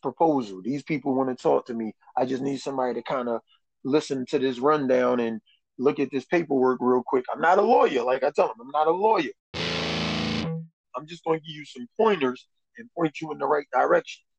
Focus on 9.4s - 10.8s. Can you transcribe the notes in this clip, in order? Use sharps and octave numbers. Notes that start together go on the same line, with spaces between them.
E2 A3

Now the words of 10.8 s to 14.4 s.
I'm just going to give you some pointers and point you in the right direction.